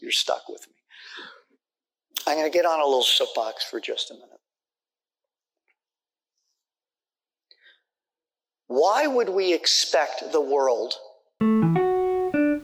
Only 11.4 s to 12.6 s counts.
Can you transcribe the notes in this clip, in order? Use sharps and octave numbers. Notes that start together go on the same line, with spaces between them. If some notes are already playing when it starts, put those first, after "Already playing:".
A3
E3
F#4
D4